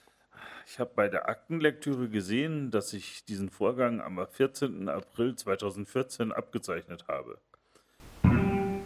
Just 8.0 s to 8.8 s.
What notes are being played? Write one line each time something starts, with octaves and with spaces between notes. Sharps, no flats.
F2
A#2
G3